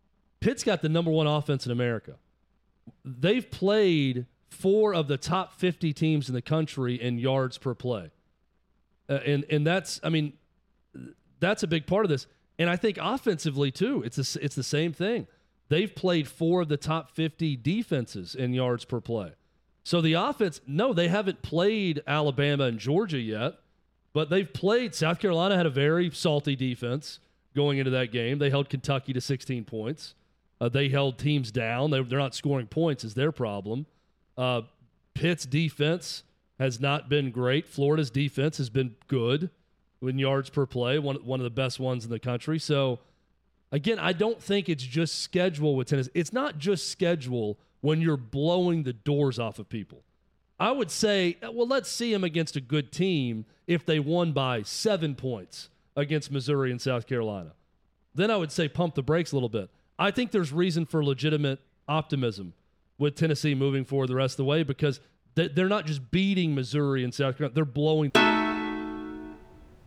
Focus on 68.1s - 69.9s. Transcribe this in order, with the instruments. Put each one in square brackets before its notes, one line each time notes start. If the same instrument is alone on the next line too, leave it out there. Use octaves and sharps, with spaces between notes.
[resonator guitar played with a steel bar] A3 D#4 F#4 A4 E5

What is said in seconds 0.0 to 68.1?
Pitt's got the number one offense in America. They've played four of the top 50 teams in the country in yards per play. Uh, and and that's I mean that's a big part of this. And I think offensively too, it's a, it's the same thing. They've played four of the top 50 defenses in yards per play. So the offense, no, they haven't played Alabama and Georgia yet, but they've played South Carolina had a very salty defense going into that game. They held Kentucky to 16 points. Uh, they held teams down. They, they're not scoring points is their problem. Uh, Pitt's defense has not been great. Florida's defense has been good in yards per play, one one of the best ones in the country. So again, I don't think it's just schedule with Tennessee. It's not just schedule when you're blowing the doors off of people. I would say, well, let's see them against a good team if they won by seven points against Missouri and South Carolina. Then I would say pump the brakes a little bit. I think there's reason for legitimate optimism with Tennessee moving forward the rest of the way because they're not just beating Missouri and South Carolina, they're blowing